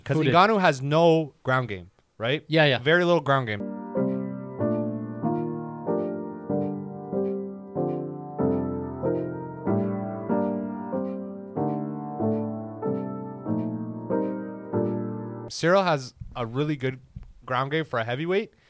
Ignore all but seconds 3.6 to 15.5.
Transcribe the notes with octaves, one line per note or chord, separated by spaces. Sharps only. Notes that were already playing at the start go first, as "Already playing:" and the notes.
Already playing: G3 A#3 D4
C3 G3 C4
A#2 A3 D4
D#3 A#3 F4
F3 A3 D4 G4 A#4
D3 G3 D4 G4 A#4
G3 C4 G4
D3 F3 C4 G4
F2 C3 G3 D4 A4
C3 F3 C4 D#4 A#4
A2 G3 D4
G3 A#3 D4
G3 C4 G4
D3 A3 D#4 G4 A#4
A2 A3 D4 A4
C3 G3 D4 A4
A#2 F3 A3 D#4
G3 C4 D#4 A#4
A#2 G3 D4 A4